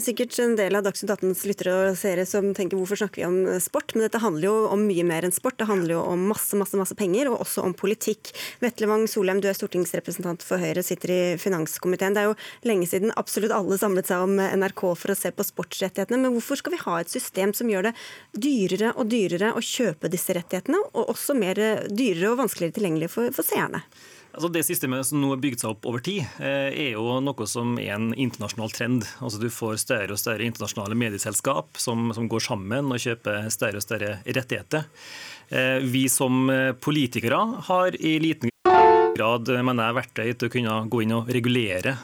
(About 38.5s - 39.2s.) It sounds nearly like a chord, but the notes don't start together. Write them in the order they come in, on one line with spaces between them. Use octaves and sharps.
F#4 A5 F4 A4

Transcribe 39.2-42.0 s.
grad mener jeg, verktøy til å kunne gå inn og regulere